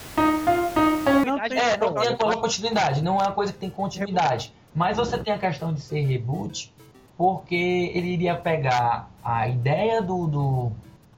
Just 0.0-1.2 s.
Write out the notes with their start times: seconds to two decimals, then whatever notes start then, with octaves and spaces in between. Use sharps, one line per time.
0.18 D#4
0.47 F4
0.76 D#4
1.06 C#4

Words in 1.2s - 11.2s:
Mario não tem, é, não tem continuidade, não é uma coisa que tem continuidade. Mas você tem a questão de ser reboot, porque ele iria pegar a ideia do, do,